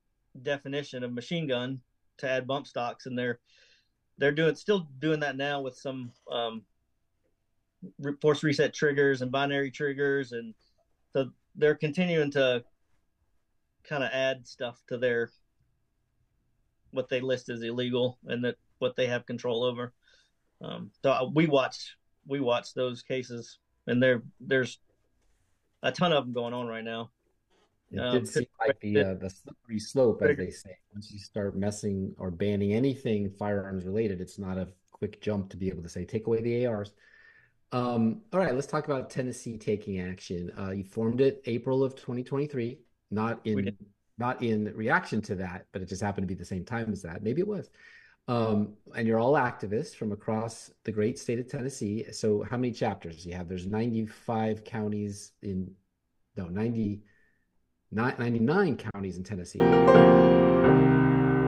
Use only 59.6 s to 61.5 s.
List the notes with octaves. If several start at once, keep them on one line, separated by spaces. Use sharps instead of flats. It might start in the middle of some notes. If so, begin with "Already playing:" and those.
Already playing: D2 C3 F3 A#3 G4 A#4 G5
A#4
C5
D2 C3 F3 A#3 A#4
C2 C3 D#3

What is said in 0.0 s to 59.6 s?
definition of machine gun to add bump stocks, and they're they're doing still doing that now with some um, force reset triggers and binary triggers, and so they're continuing to kind of add stuff to their what they list as illegal and that what they have control over. Um, so we watch we watch those cases, and there there's a ton of them going on right now. It um, did seem like the uh, the slippery slope, as they say. Once you start messing or banning anything firearms related, it's not a quick jump to be able to say take away the ARs. Um, all right, let's talk about Tennessee taking action. Uh, you formed it April of 2023, not in not in reaction to that, but it just happened to be the same time as that. Maybe it was. Um, and you're all activists from across the great state of Tennessee. So how many chapters do you have? There's 95 counties in no 90 99 counties in Tennessee.